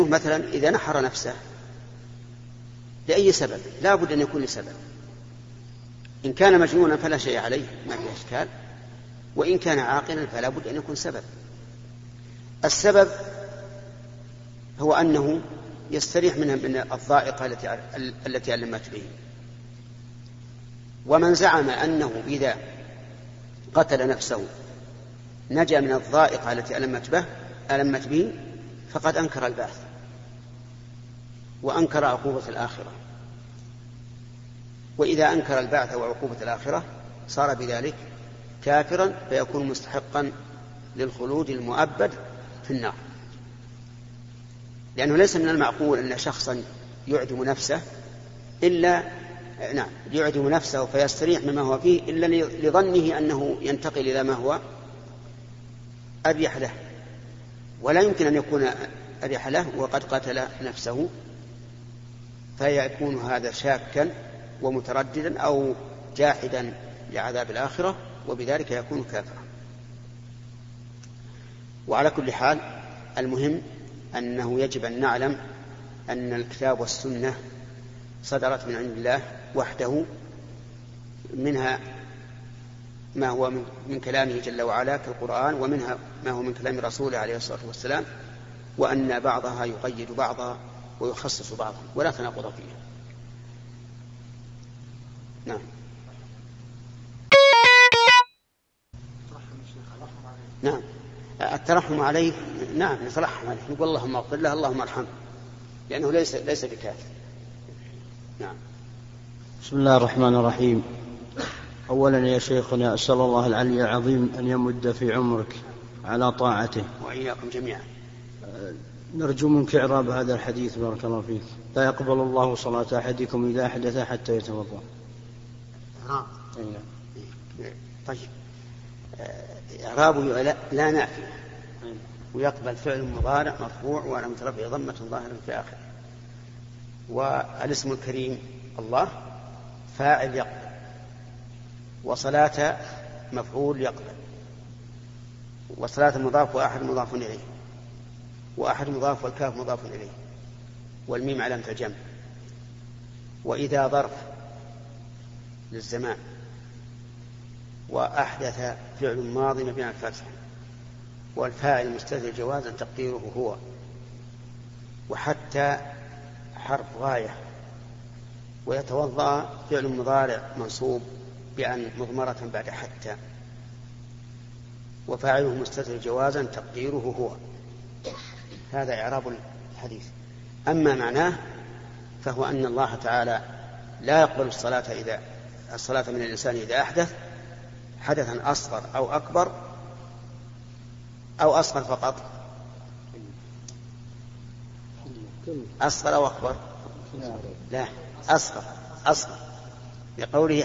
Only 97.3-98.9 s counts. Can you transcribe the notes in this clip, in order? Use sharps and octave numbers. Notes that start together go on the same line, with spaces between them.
C#5
A#4
B4
A#4
B4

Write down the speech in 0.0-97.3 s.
مثلا إذا نحر نفسه لأي سبب؟ لا بد أن يكون لسبب. إن كان مجنونا فلا شيء عليه ما في إشكال. وإن كان عاقلا فلا بد أن يكون سبب. السبب هو أنه يستريح منها من الضائقة التي التي ألمت به. ومن زعم أنه إذا قتل نفسه نجا من الضائقة التي ألمت به ألمت به فقد أنكر البعث. وأنكر عقوبة الآخرة. وإذا أنكر البعث وعقوبة الآخرة صار بذلك كافرا فيكون مستحقا للخلود المؤبد في النار. لأنه ليس من المعقول أن شخصا يعدم نفسه إلا نعم يعدم نفسه فيستريح مما هو فيه إلا لظنه أنه ينتقل إلى ما هو أريح له. ولا يمكن أن يكون أريح له وقد قتل نفسه فيكون هذا شاكا ومترددا أو جاحدا لعذاب الآخرة وبذلك يكون كافرا. وعلى كل حال المهم أنه يجب أن نعلم أن الكتاب والسنة صدرت من عند الله وحده منها ما هو من كلامه جل وعلا كالقرآن ومنها ما هو من كلام رسوله عليه الصلاة والسلام وأن بعضها يقيد بعضا ويخصص بعضا ولا تناقض فيها. نعم.